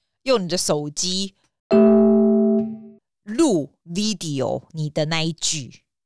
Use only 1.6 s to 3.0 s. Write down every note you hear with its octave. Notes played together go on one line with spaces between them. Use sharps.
A3 G4 E5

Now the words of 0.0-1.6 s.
用你的手机